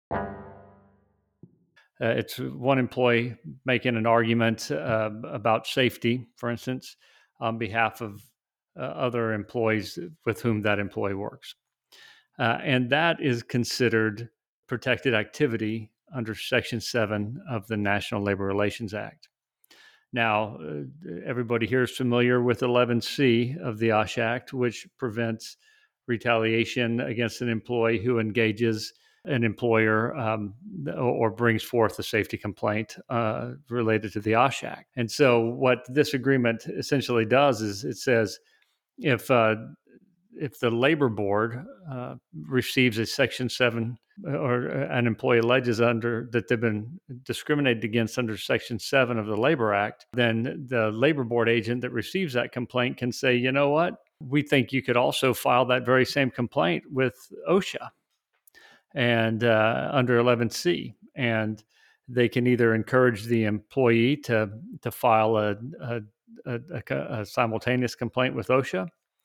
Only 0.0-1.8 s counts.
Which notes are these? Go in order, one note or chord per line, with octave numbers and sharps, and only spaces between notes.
D2 G2 G3 G#3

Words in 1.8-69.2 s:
uh, it's one employee making an argument uh, about safety, for instance, on behalf of uh, other employees with whom that employee works. Uh, and that is considered protected activity under Section 7 of the National Labor Relations Act. Now, uh, everybody here is familiar with 11C of the OSH Act, which prevents retaliation against an employee who engages an employer um, or brings forth a safety complaint uh, related to the OSH Act. And so, what this agreement essentially does is it says if uh, if the labor board uh, receives a Section Seven or an employee alleges under that they've been discriminated against under Section Seven of the Labor Act, then the labor board agent that receives that complaint can say, you know what, we think you could also file that very same complaint with OSHA and uh, under 11C, and they can either encourage the employee to to file a, a, a, a simultaneous complaint with OSHA,